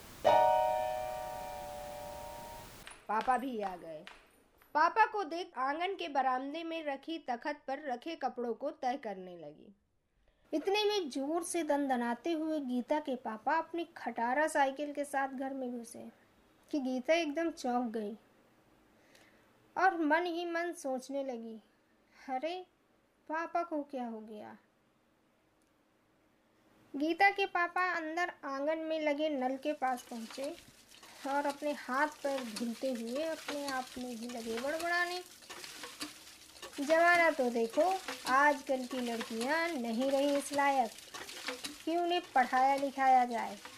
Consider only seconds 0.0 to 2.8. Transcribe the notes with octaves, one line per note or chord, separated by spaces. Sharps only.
D5 D#5 F#5 G#5 A#5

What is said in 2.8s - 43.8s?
पापा भी आ गए। पापा को देख आँगन के बरामदे में रखी तखत पर रखे कपड़ों को तय करने लगी। इतने में ज़ोर से दनदनाते हुए गीता के पापा अपनी खटारा साइकिल के साथ घर में घुसे, कि गीता एकदम चौंक गई। और मन ही मन सोचने लगी, अरे, पापा को क्या हो गया? गीता के पापा अंदर आँगन में लगे नल के पास पहुँचे और अपने हाथ पैर धुलते हुए अपने आप में ही लगे बड़बड़ाने। जमाना तो देखो, आजकल की लड़कियाँ नहीं रही इस लायक। कि उन्हें पढ़ाया लिखाया जाए,